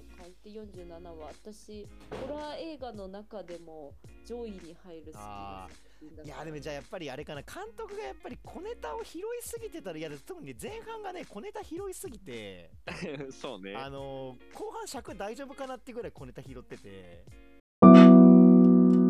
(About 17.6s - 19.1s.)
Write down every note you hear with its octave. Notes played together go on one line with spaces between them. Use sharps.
F#3 B3 E4 D6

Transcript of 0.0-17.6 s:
海底47は。私ホラー映画の中でも上位に入る好きな作品だいやでもじゃあやっぱりあれかな。監督がやっぱり小ネタを拾いすぎてたらいや特にね前半がね小ネタ拾いすぎてそうね。あのー後半尺大丈夫かなってぐらい小ネタ拾ってて